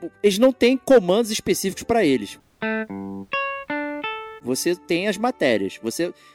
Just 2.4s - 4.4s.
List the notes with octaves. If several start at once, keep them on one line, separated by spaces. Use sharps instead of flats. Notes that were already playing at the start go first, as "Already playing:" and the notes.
A3
G2
C#5
D4
A4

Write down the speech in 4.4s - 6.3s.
Você tem as matérias. Você